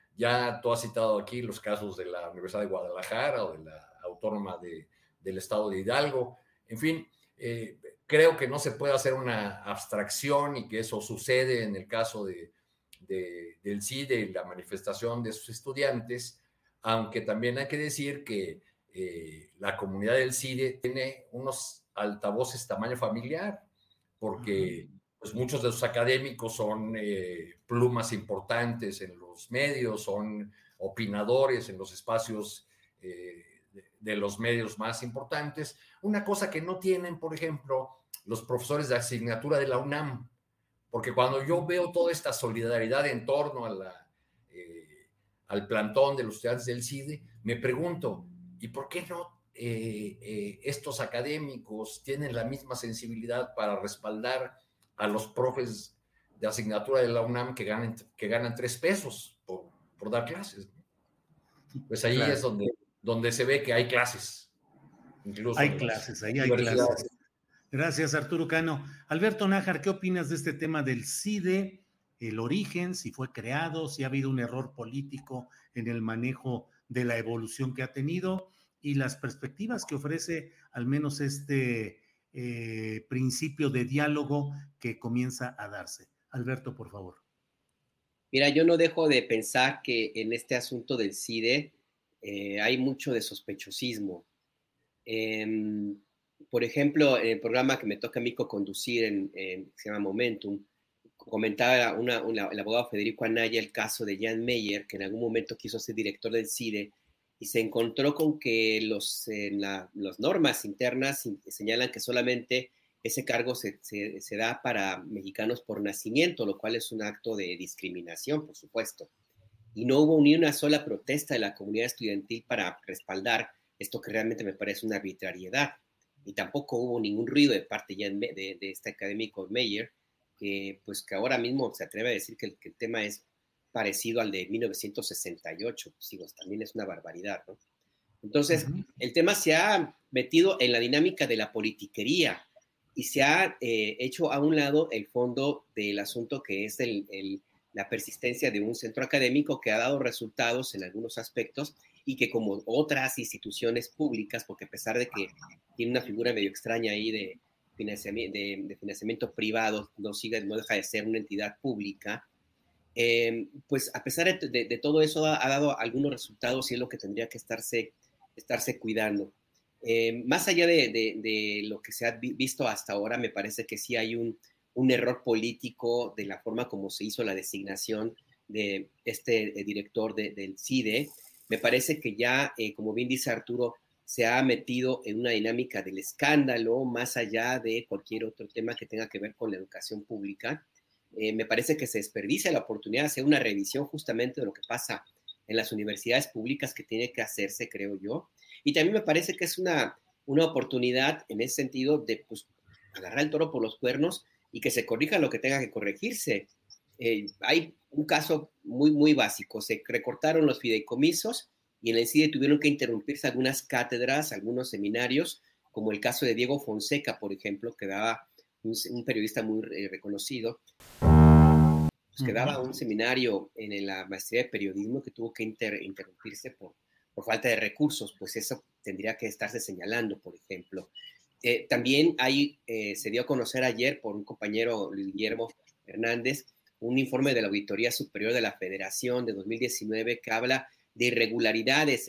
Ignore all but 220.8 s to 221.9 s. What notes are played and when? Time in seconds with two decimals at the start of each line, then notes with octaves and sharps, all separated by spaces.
221.03 D#2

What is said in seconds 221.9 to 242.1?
pues, que daba un seminario en la maestría de periodismo que tuvo que interrumpirse por, por falta de recursos, pues eso tendría que estarse señalando, por ejemplo. eh, también eh, se dio a conocer ayer por un compañero, Luis Guillermo Hernández, un informe de la Auditoría Superior de la Federación de 2019 que habla de irregularidades